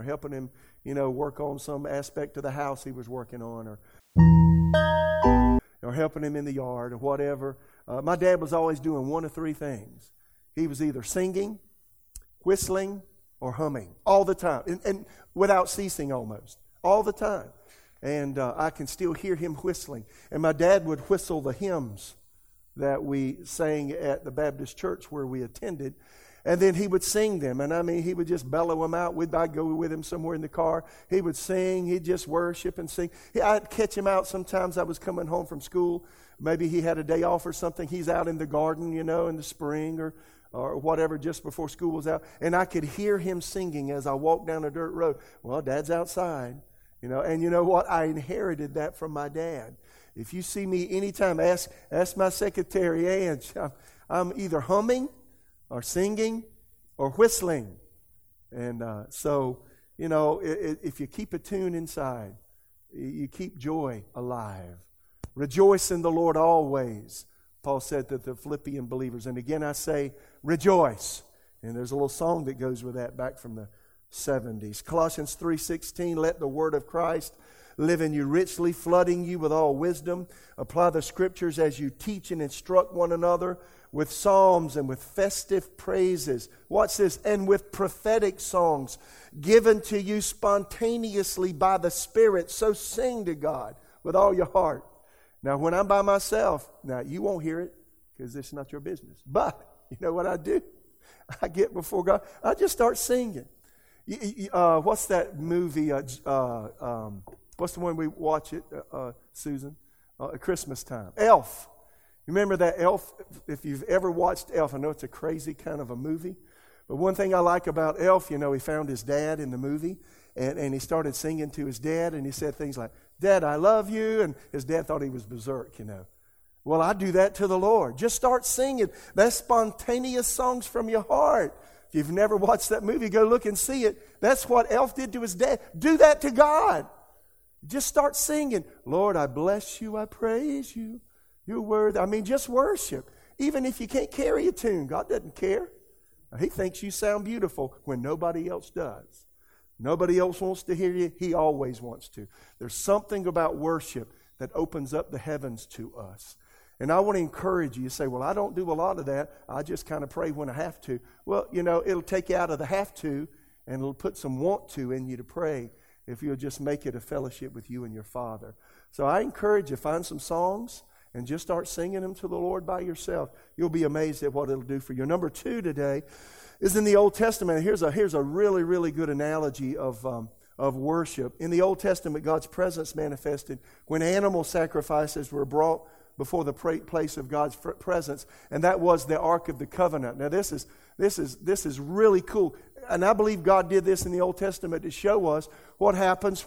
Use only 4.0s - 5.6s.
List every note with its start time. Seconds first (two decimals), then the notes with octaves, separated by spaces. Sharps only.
4.16 A#1 E2 E3 A#5
4.74 D#5 A#5 G6 G#6
5.22 A1 B3 G4 A5 B5